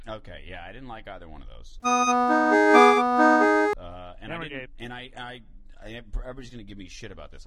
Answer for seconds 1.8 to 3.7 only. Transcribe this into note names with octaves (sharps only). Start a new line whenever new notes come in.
B3 D#6
B3
D#4
G#4
B3 D6
B3
D#4
G#4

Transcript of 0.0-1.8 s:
Okay, yeah, I didn't like either one of those.